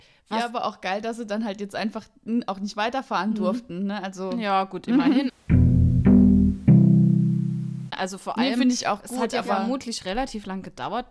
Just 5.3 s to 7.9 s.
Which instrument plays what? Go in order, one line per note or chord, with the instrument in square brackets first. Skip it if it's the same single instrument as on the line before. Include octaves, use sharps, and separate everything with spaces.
[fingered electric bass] E1 F2 B2
D#1 G3 B3
C3 E3 G3